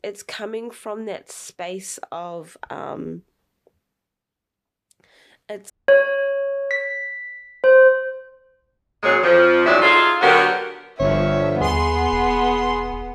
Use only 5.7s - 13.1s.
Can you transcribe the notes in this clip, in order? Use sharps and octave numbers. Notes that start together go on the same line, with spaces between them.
C#5
B6
C5
F#2 A#2 F#3 G#3 G#4 C#5
F2 F3
E2 G2 F#3 G#3 D5 E5
D#4 F4 G#4 A4 F5
D3 F#3 B3 F#4 G4 A#4
G1 F3 C#5 E5
D#2 B3 G#4 C6
E1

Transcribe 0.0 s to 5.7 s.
it's coming from that space of, um, it's